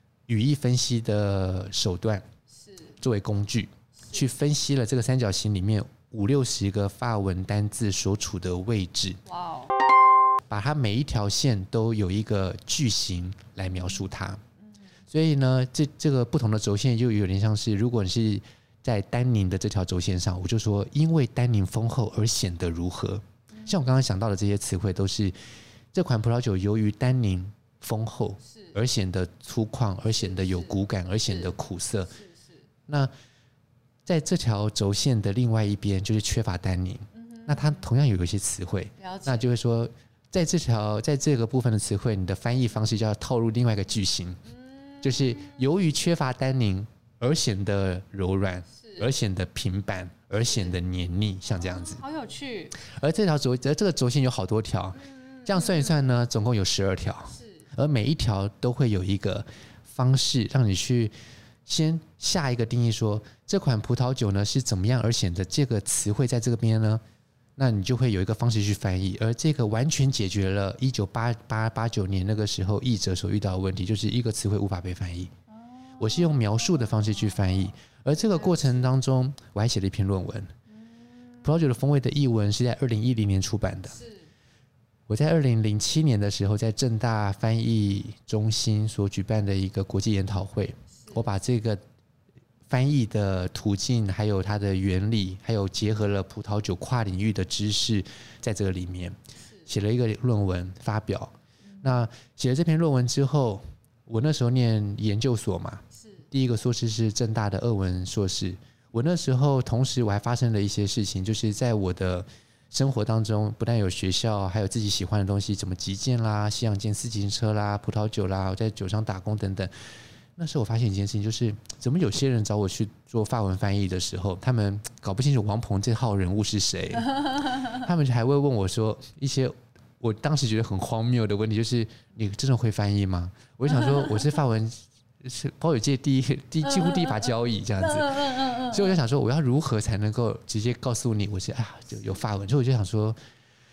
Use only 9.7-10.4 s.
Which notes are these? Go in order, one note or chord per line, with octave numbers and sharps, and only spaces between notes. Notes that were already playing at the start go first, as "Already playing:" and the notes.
Already playing: G4 C5
A#5
C6